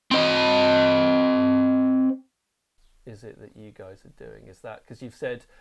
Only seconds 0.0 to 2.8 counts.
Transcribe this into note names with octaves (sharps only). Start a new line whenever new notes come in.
C4 D#5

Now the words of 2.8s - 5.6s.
is it that you guys are doing? Is that because you've said